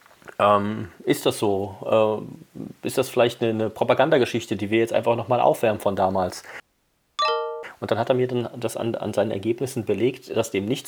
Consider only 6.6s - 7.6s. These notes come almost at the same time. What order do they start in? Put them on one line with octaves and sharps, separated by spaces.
D6 D#5 A5 A#4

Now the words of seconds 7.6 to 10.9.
Und dann hat er mir dann das an, an, seinen Ergebnissen belegt, dass dem nicht